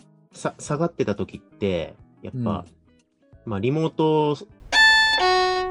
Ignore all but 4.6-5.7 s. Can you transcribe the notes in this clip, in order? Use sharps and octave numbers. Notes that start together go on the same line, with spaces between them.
A5
F#4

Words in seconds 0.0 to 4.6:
さ、下がってた時って、やっぱ、まあリモート